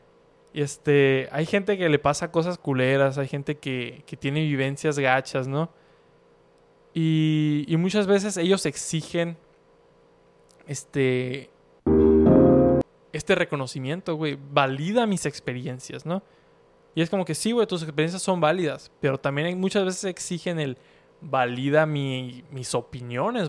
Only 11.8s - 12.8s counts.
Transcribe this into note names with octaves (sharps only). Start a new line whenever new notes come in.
D#2 G4
C#3 F3 C4 D#4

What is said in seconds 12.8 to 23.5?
este reconocimiento, güey. Valida mis experiencias, ¿no? Y es como que sí, güey, tus experiencias son válidas, pero también muchas veces exigen el valida mi, mis opiniones,